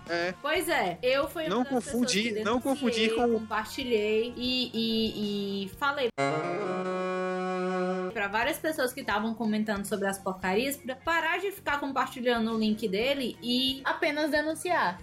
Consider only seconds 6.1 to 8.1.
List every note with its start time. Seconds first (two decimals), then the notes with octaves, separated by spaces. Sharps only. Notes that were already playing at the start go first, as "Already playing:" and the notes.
6.18 C#3
6.31 D#3
6.43 F3
6.57 G#3
6.64 F#3
6.84 F#3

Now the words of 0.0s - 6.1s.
É. Pois é, eu fui Não que não confundir denunciei, com- compartilhei e, e, e falei